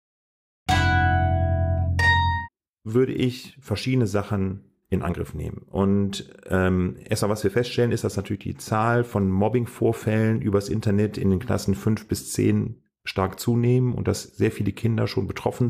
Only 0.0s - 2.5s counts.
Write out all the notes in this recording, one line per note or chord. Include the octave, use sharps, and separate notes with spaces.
F1 G2 E4 F#5
A#5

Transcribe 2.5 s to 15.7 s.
würde ich verschiedene Sachen in Angriff nehmen. Und ähm, erstmal, was wir feststellen, ist, dass natürlich die Zahl von Mobbing-Vorfällen übers Internet in den Klassen fünf bis zehn stark zunehmen und dass sehr viele Kinder schon betroffen